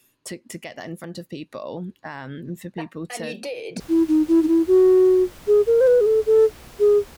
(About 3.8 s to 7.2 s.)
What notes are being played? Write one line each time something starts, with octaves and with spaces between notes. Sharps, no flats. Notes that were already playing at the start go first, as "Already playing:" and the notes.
E4
D#4
E4
D#4
E4
F#4
G#4
A#4
C5
B4
G#4
A4
A4
G#4